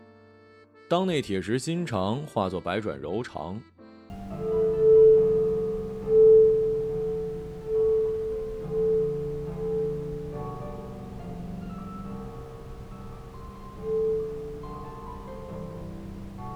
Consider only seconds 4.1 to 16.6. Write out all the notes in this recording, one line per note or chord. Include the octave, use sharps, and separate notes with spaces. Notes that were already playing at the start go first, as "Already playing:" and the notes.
Already playing: G2 F5 G5
F2 D3 F3 E5
B4
A4
B4
C2 C3 F3
D2 C3 F3 A4
E2 D3 F3
A4
C2 B2 B4
B4
C5
D2 D3 F3
D2 D3 F3
C2 B2 D5
D5
G2 F3 F5
F6
E6
D6
E6
C2 B2 E6
C2 B2 E6
D6
C6
C6
D2 D3 F3
D6
C2 B2 C6
A5
B5
C5
G2 E3
B2